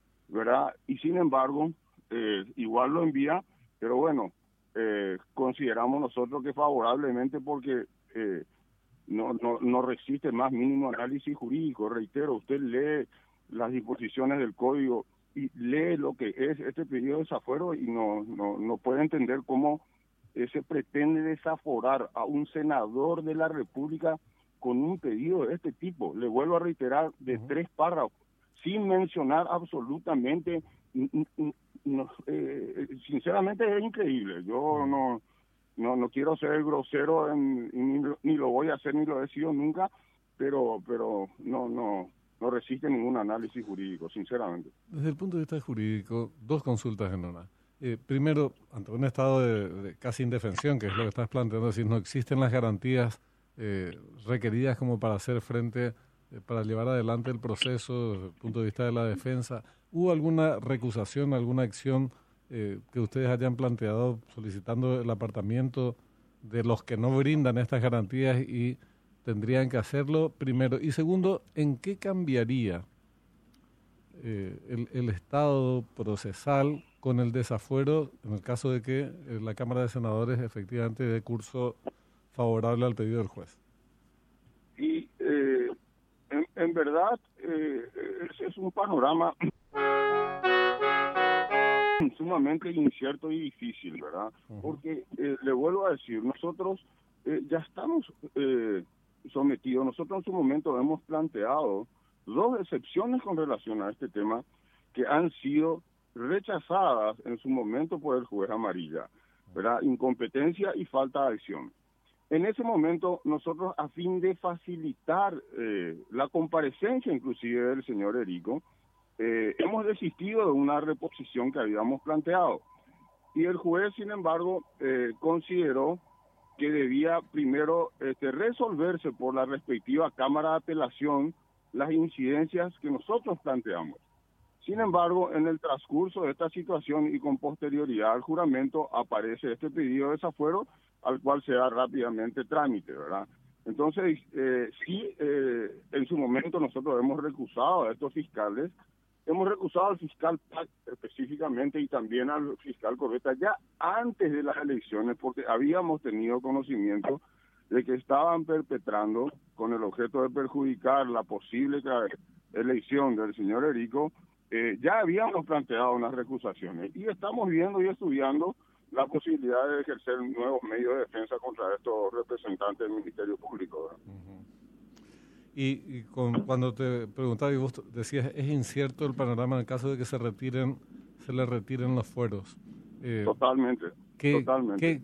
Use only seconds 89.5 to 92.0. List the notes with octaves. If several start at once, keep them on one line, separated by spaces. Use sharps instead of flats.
C#3 F#3 C#4 G#4
C#3 F#3 C#4
B2 F#3 B3 F#4
C#3 F#3 C#4 G#4
D#3 F#3 B3 F#4
C#3 G#3 C#4 G#4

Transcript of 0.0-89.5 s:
¿verdad? Y sin embargo, eh, igual lo envía, pero bueno, eh, consideramos nosotros que favorablemente porque eh, no, no, no resiste más mínimo análisis jurídico. Reitero, usted lee las disposiciones del código y lee lo que es este periodo de desafuero y no, no, no puede entender cómo se pretende desaforar a un senador de la República con un pedido de este tipo. Le vuelvo a reiterar de tres párrafos, sin mencionar absolutamente, eh, sinceramente es increíble. Yo no, no, no quiero ser grosero ni, ni, lo voy a hacer ni lo he sido nunca, pero, pero no, no, no resiste ningún análisis jurídico, sinceramente. Desde el punto de vista jurídico, dos consultas en una. Eh, primero, ante un estado de, casi indefensión, que es lo que estás planteando, es decir, no existen las garantías eh, requeridas como para hacer frente, eh, para llevar adelante el proceso desde el punto de vista de la defensa. ¿Hubo alguna recusación, alguna acción que ustedes hayan planteado solicitando el apartamiento de los que no brindan estas garantías y tendrían que hacerlo primero? Y segundo, ¿en qué cambiaría el, el estado procesal con el desafuero en el caso de que eh, la Cámara de Senadores efectivamente dé curso favorable al pedido del juez. Eh, en, verdad eh, es, un panorama